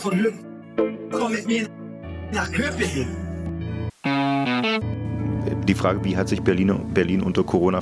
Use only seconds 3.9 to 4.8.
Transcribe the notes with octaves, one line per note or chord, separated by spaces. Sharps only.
C#3
B2
A3